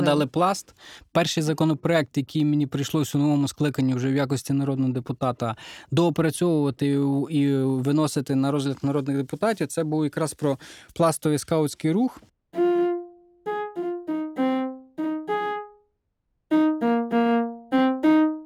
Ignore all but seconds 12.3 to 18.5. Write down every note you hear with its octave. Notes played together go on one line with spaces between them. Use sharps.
F4
G#4
F4
D#4
C4
D#4
G#4
D#4
A#3
A#3
C4
D#4